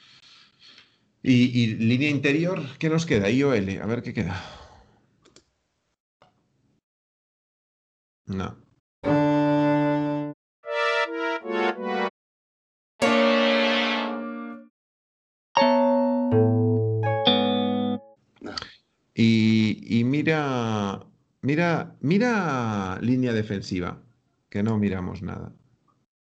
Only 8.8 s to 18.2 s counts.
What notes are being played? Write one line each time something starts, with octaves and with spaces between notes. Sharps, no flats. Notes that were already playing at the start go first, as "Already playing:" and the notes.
D3 D4
A#4 D5 E5
E4 A#4
G#3 A#3 F4 F#4 A4 C#5
G3 A3 A#3 F#4 B4
G#2 A3 A#3 D4 C#5
B3 C#5 E5 A5 A#5
A2
C#5 G#5
G#2 B3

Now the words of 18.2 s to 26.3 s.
no. Y, y, mira, Mira, mira línea defensiva, que no miramos nada.